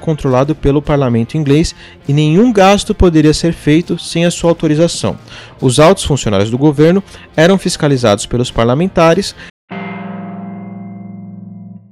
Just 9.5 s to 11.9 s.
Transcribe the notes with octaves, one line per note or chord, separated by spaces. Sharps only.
A2 F3 G3 G4 F5 A#5